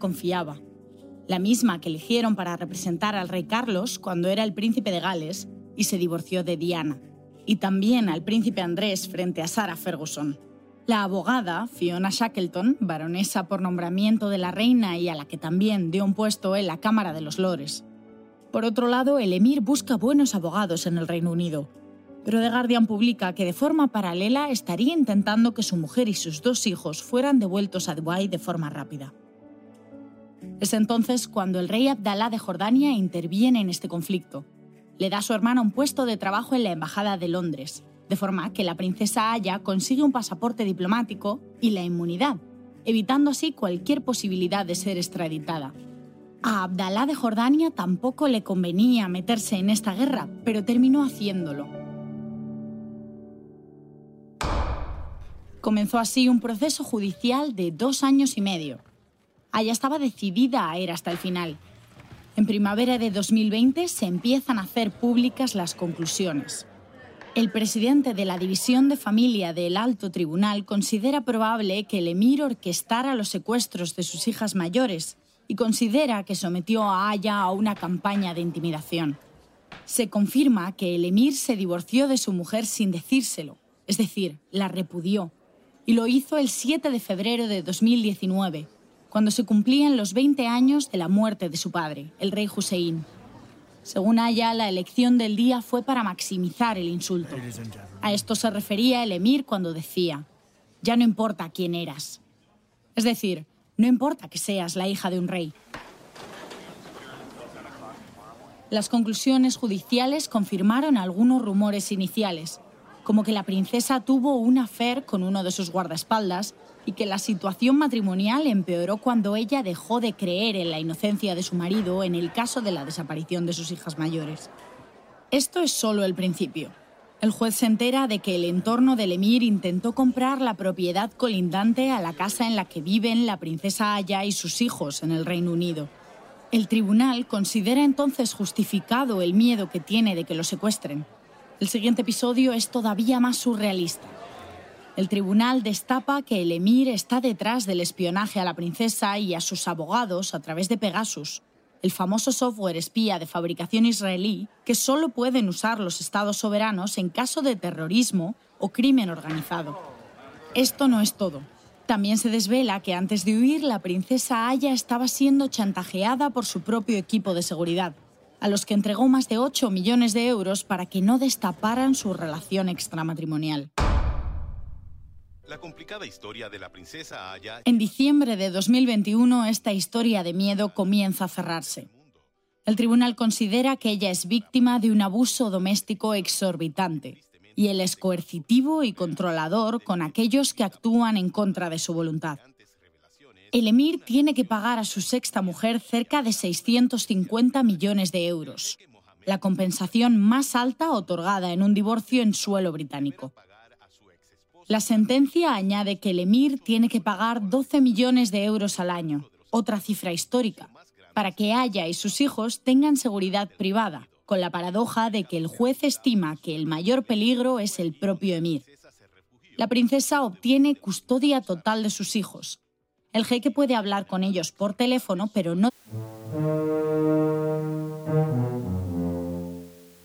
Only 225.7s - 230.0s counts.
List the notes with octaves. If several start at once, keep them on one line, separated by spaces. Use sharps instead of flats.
A2
D#3
D#3
B2
F#2
F2